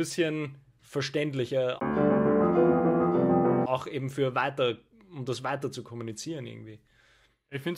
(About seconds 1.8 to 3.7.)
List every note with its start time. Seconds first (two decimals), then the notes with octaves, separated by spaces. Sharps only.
1.81 D2
1.96 D3 G3
2.10 D2
2.25 D3 G3
2.40 F2
2.55 E3 B3 F4
2.70 F2
2.85 E3 B3 F4
3.00 F2
3.14 C3 G3 B3
3.29 F2
3.44 C3 G3 B3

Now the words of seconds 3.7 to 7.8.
auch eben für weiter, um das weiter zu kommunizieren irgendwie. Ich finde